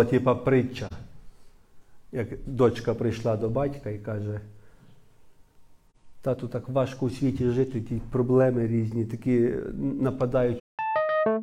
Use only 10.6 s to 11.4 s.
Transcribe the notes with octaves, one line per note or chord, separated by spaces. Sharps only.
A5
D#5
D#5
A3